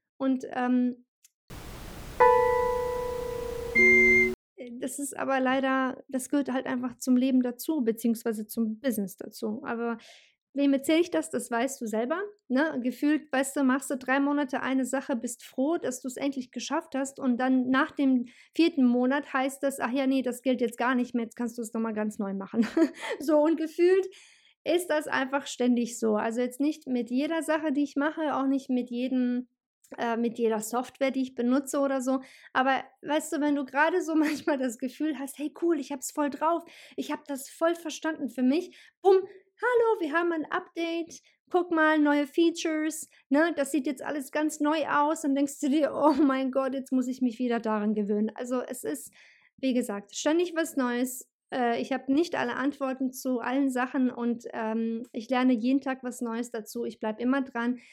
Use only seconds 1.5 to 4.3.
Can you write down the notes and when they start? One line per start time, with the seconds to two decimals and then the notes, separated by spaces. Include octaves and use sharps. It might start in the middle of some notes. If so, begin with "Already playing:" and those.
2.20 A#4 B4 A5 B5 B6
3.75 A#3 F#4 C7